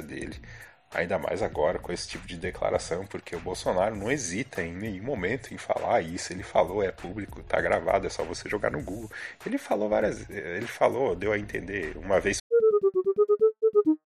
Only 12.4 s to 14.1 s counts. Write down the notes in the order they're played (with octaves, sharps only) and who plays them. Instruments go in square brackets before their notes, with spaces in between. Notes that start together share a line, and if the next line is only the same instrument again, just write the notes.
[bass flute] A#4
A4
G#4
G4
F#4
G4
G#4
G#4
A4
A4
G#4
D#4